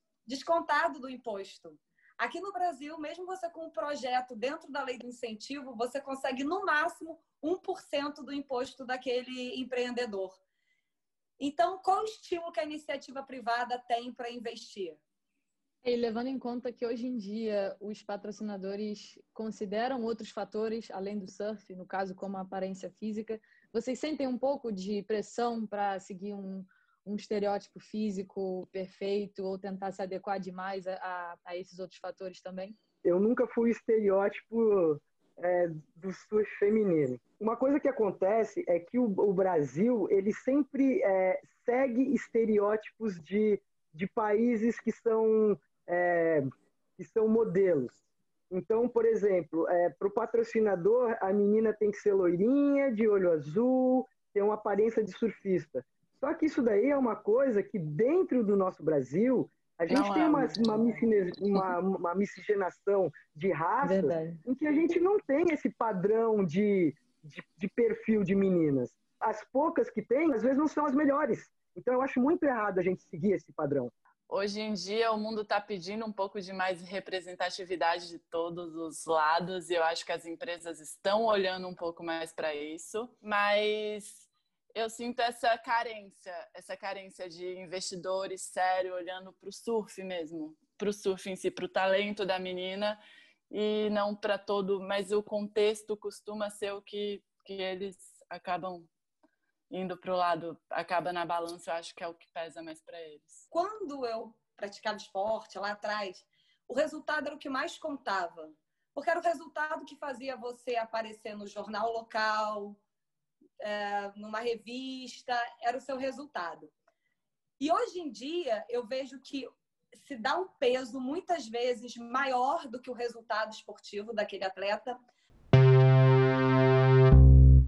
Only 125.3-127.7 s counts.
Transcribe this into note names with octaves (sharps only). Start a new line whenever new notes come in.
C3
C2